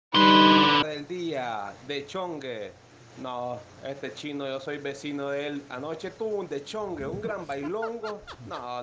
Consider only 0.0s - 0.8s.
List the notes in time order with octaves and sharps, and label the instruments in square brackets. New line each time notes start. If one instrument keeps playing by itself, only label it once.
[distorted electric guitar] D3 C6 [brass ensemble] G3 D#4 [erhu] B4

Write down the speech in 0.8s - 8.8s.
del día, de chongue. No, este chino, yo soy vecino de él. Anoche tuvo un dechongue, un gran bailongo. No,